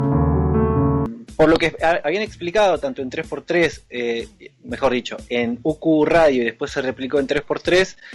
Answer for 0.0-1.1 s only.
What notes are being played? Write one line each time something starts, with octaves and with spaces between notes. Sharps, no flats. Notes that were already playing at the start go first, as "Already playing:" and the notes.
Already playing: C#3 A3
D#2
F#3
A3
C#3